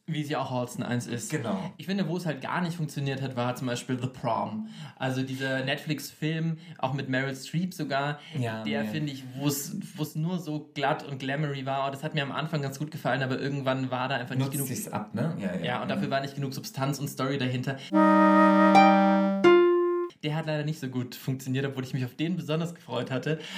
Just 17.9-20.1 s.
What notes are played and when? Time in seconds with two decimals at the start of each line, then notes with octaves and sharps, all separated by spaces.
17.92 G3 D#4
18.75 G5
19.44 F4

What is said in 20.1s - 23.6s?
Der hat leider nicht so gut funktioniert, obwohl ich mich auf den besonders gefreut hatte.